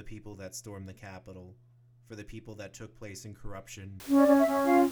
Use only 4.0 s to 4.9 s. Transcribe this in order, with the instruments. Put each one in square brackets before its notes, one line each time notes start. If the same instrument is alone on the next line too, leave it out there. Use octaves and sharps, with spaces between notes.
[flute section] C#4
D5
C#4
E5
C#4
F4 F5